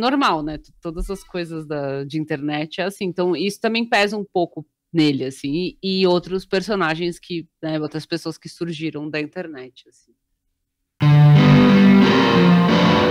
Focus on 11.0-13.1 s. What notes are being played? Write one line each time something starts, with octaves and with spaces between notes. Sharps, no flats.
D3
G3 B3
G3
C4 F4 A#4
F3
A3 D4 F#4 B4